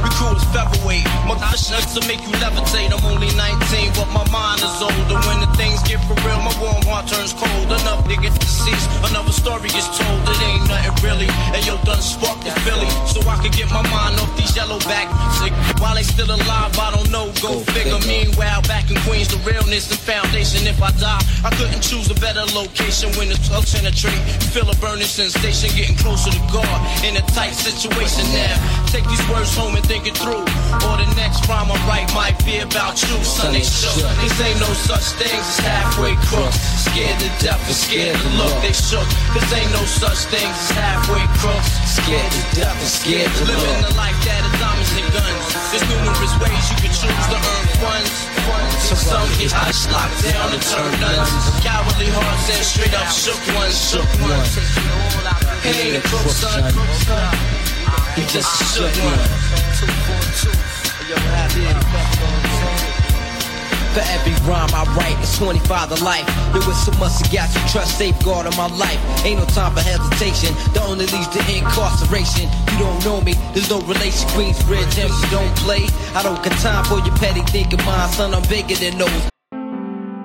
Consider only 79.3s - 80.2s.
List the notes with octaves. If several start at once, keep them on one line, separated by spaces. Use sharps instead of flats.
A3 C4
G3 B3